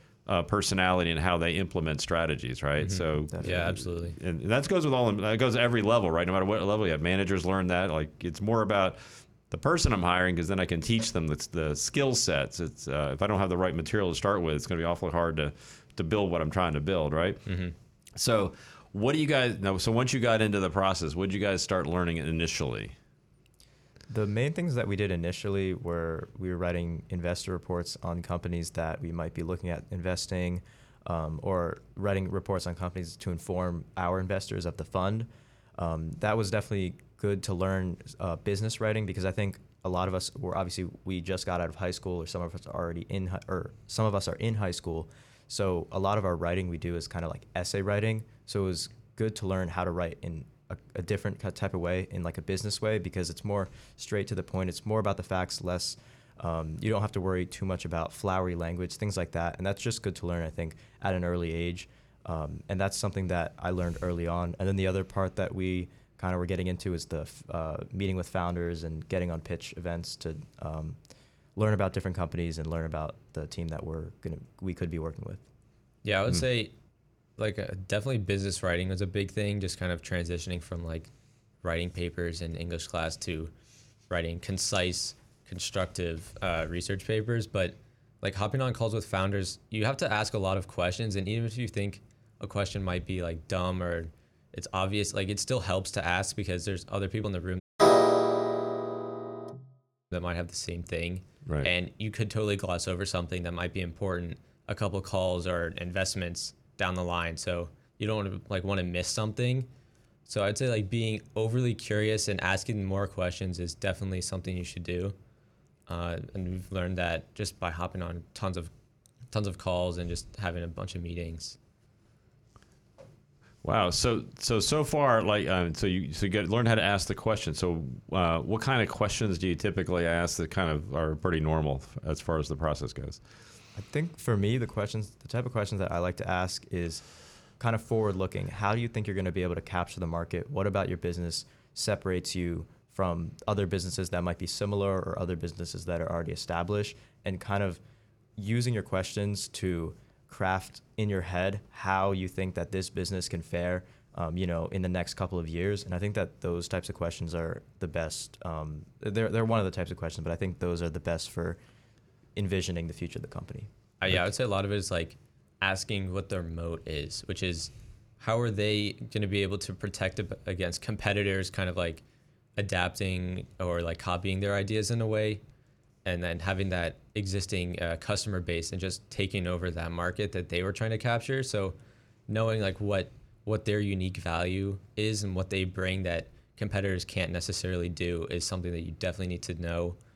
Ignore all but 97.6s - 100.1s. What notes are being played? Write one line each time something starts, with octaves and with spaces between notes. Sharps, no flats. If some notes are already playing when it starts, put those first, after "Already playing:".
A#2 E3 G3 G#3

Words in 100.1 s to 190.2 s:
that might have the same thing, Right. and you could totally gloss over something that might be important a couple calls or investments down the line. So you don't want to like want to miss something. So I'd say like being overly curious and asking more questions is definitely something you should do. Uh, and we've learned that just by hopping on tons of tons of calls and just having a bunch of meetings. Wow. So so so far, like, um, so you so you get learn how to ask the question. So, uh, what kind of questions do you typically ask that kind of are pretty normal as far as the process goes? I think for me, the questions, the type of questions that I like to ask is kind of forward looking. How do you think you're going to be able to capture the market? What about your business separates you from other businesses that might be similar or other businesses that are already established? And kind of using your questions to craft in your head how you think that this business can fare, um, you know, in the next couple of years. And I think that those types of questions are the best. Um, they're, they're one of the types of questions, but I think those are the best for envisioning the future of the company. Uh, yeah, I would say a lot of it is like asking what their moat is, which is how are they going to be able to protect against competitors kind of like adapting or like copying their ideas in a way and then having that existing uh, customer base and just taking over that market that they were trying to capture. So knowing like what what their unique value is and what they bring that competitors can't necessarily do is something that you definitely need to know